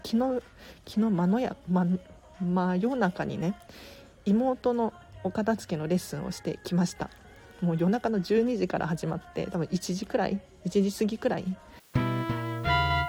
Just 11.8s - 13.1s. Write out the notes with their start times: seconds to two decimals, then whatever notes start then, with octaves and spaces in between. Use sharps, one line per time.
11.95 B2 G3 E4
12.29 A#2
12.65 D#2 C#3 F5 B5